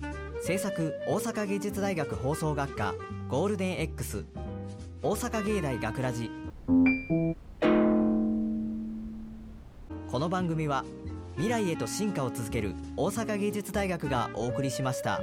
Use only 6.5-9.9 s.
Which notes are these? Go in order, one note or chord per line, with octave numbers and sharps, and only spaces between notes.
F2
D7
E3
A3 D#4 F4 B4 D#5